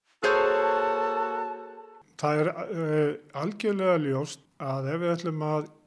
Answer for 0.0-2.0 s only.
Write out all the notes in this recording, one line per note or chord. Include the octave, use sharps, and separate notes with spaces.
A#3 F#4 G#4 A4 C5 C#5 A5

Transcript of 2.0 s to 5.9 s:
það er e, algjörlega ljóst að ef við ætlum að